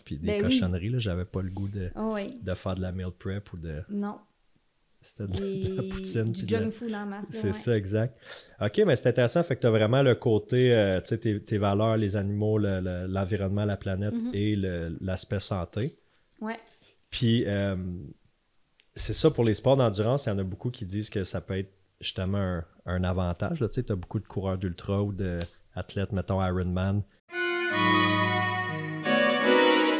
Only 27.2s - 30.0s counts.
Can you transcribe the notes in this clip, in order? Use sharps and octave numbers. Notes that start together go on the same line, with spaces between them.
F4 F#5
G#2 F#3 D#4 D#5 B5 C#6
F#4
D#3
A3 B3 F#4 C#5 D5 F#5
C4 C#4 D#4 F#4 A#4 B4